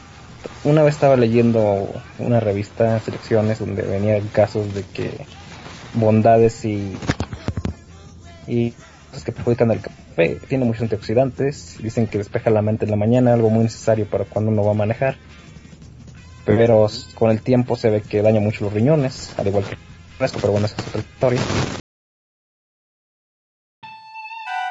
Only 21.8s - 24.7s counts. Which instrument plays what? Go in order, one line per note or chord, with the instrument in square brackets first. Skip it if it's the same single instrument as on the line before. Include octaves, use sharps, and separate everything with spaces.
[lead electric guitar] A5
[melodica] F#5 G5 B5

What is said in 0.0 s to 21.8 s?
una vez estaba leyendo una revista, selecciones, donde venían casos de que bondades y, y cosas que perjudican al café. Tiene muchos antioxidantes, dicen que despeja la mente en la mañana, algo muy necesario para cuando uno va a manejar. Pero con el tiempo se ve que daña mucho los riñones, al igual que el fresco, pero bueno, esa es otra historia.